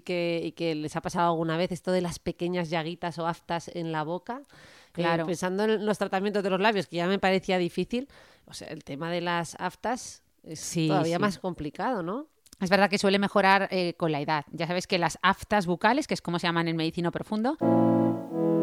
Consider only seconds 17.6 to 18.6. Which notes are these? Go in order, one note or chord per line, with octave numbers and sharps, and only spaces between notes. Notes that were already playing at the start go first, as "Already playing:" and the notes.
Already playing: A#2 F3 A#3 C#4 E4
E3 G#3 B3 E4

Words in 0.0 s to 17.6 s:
que, y que les ha pasado alguna vez esto de las pequeñas llaguitas o aftas en la boca. Eh, Claro. pensando en los tratamientos de los labios, que ya me parecía difícil, o sea, el tema de las aftas es Sí, todavía sí. más complicado, ¿no? Es verdad que suele mejorar eh, con la edad. Ya sabes que las aftas bucales, que es como se llaman en medicina profundo,